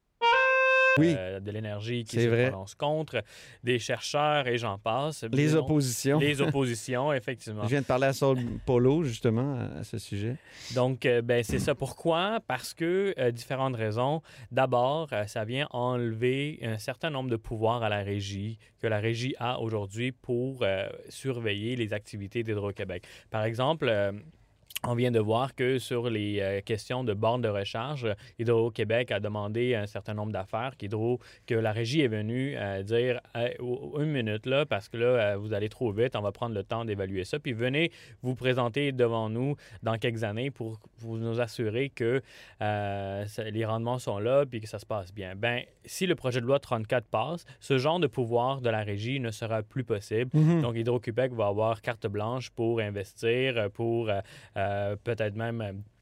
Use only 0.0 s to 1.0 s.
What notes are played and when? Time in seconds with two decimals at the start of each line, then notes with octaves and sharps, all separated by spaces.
0.22 A#4
0.33 C5